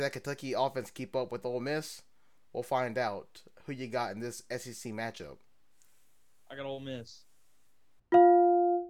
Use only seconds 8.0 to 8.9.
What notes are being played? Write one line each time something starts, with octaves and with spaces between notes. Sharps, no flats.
F4 F5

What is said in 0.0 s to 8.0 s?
that Kentucky offense keep up with Ole Miss? We'll find out who you got in this SEC matchup. I got Ole Miss.